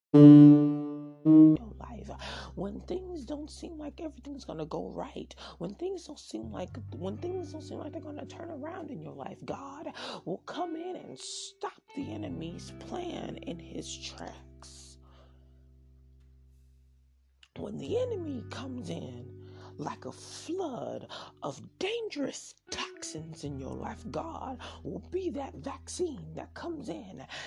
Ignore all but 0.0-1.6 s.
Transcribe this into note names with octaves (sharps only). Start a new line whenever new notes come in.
D3
D#3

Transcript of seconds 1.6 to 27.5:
your life? When things don't seem like everything's gonna go right, when things don't seem like when things don't seem like they're gonna turn around in your life, God will come in and stop the enemy's plan in his tracks. When the enemy comes in like a flood of dangerous toxins in your life, God will be that vaccine that comes in